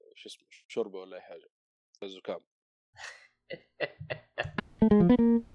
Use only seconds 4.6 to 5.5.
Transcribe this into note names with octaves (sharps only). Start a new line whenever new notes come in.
A3
G#3
F3
B3
A#3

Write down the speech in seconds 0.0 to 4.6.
شو اسمه شوربة ولا أي حاجة. زكام.